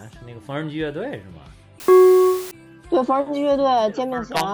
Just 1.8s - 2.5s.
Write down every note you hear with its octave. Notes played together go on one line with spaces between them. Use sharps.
F#4